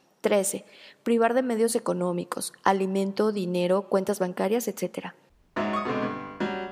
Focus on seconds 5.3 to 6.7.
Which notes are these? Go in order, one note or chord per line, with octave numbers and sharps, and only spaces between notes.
G#2 F#3 G#3 E5
C#6 D#6
B2 D3 G#3 C4
G2
F#3 G3